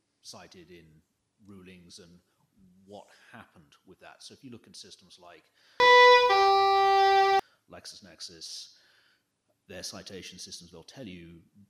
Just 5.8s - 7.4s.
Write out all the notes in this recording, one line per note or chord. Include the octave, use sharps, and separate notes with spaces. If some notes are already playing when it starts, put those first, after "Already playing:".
Already playing: B4
G4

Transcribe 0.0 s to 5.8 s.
cited in rulings and what happened with that. So if you look at systems like